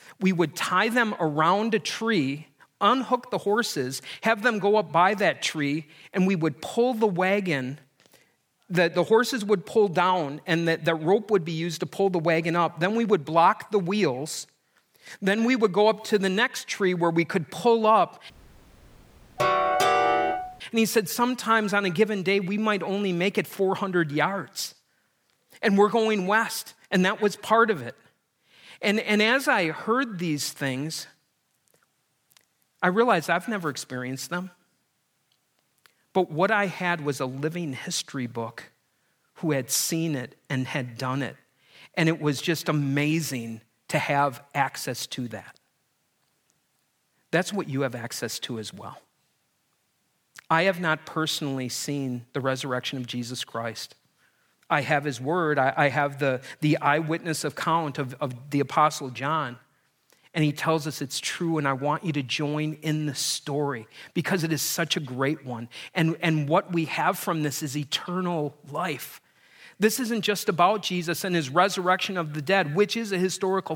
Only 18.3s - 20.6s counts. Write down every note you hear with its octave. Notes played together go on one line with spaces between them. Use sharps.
E3 G3 F#4 F#5
A#2 E3 G4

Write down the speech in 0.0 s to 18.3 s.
we would tie them around a tree, unhook the horses, have them go up by that tree, and we would pull the wagon the, the horses would pull down and the, the rope would be used to pull the wagon up. Then we would block the wheels. Then we would go up to the next tree where we could pull up.